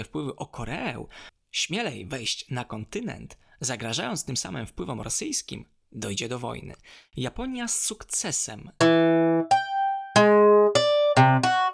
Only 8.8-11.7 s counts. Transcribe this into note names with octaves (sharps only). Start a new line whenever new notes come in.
E3
G5
G#3
D5
C3
F#4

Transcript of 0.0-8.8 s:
wpływy o Koreę, śmielej wejść na kontynent, zagrażając tym samym wpływom rosyjskim, dojdzie do wojny. Japonia z sukcesem,